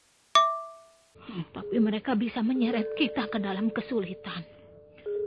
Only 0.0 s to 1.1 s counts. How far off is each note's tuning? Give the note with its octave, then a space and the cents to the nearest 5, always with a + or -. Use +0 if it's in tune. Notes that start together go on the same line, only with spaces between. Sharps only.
E5 +0 D6 +0